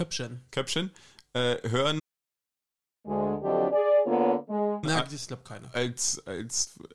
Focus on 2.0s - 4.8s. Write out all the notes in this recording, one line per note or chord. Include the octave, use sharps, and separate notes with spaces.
D2 G#3
F2 D3 F#3 D4 G4 D#5
G#4 D5
D3 A#3 B3 F4 C#5
G#3